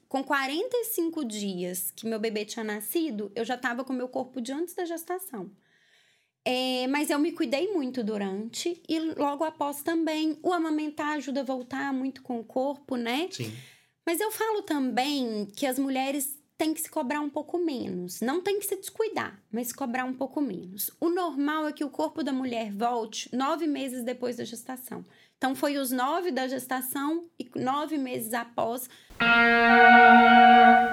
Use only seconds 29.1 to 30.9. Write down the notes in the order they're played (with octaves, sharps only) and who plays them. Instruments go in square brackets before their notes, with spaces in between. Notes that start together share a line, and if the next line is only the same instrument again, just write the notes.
[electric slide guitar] A#3
[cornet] F#5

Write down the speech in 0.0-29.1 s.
Com 45 dias que meu bebê tinha nascido, eu já estava com meu corpo de antes da gestação. É, mas eu me cuidei muito durante e logo após também. O amamentar ajuda a voltar muito com o corpo, né? Sim. Mas eu falo também que as mulheres tem que se cobrar um pouco menos. Não tem que se descuidar, mas cobrar um pouco menos. O normal é que o corpo da mulher volte nove meses depois da gestação. Então, foi os nove da gestação e nove meses após